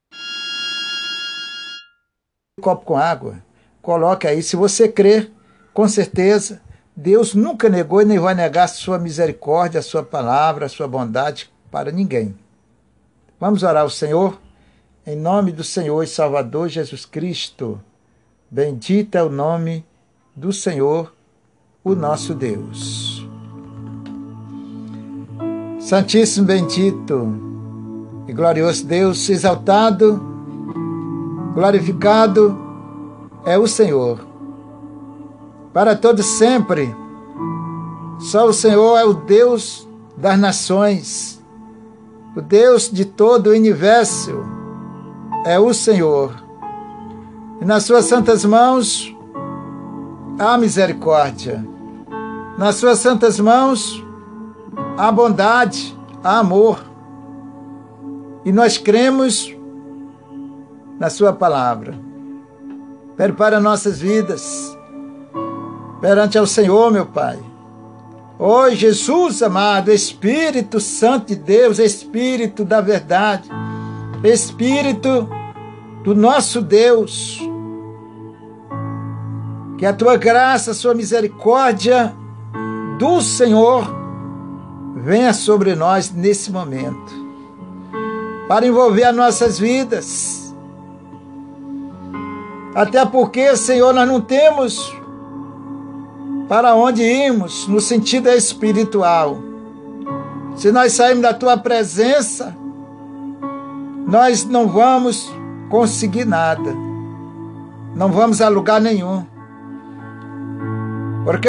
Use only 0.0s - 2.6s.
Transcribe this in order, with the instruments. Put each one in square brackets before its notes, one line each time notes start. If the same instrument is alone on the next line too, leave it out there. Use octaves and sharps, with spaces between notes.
[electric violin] F6 G#6